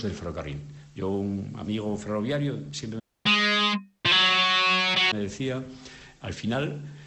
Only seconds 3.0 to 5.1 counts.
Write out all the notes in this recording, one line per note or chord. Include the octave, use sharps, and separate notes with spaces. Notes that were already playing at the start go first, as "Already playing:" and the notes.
G#3
F3
F#3
F#3